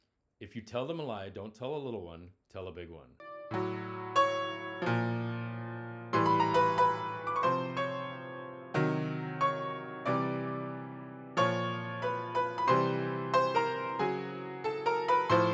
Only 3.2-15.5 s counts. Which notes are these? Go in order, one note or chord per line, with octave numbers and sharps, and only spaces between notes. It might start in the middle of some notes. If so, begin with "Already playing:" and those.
Already playing: D5
A2 F#3
C#5 C#6
A#2 F3
A2 E3 G3 C6
B5
A#5
B4 B5
B4 B5
D6
C#6
C3 F3 C5 C6
C#5 C#6
C3 D#3 F#3
C#5 C#6
C3 E3 G3 D5 D6
A#2 F3 C#5 C#6
B4 B5
B4 B5
B5
C3 E3 G3 C5 C6
C5 C6
A#4 A#5
C#3 F#3 G#4 G#5
A4 A5
A#4 A#5
B4 B5
A2 F3 C5 C6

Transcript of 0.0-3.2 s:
if you tell them a lie, don't tell a little one, tell a big one.